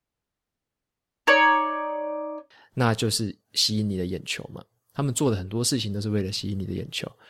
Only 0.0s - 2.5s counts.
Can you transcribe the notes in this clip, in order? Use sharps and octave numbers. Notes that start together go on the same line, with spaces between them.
D#4 C#5 D5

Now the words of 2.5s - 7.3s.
那就是吸引你的眼球嘛。他们做的很多事情都是为了吸引你的眼球，